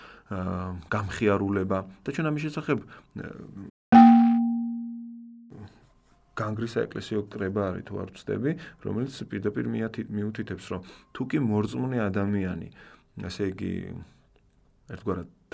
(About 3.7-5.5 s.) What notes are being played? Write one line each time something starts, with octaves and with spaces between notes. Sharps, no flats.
A#3 G5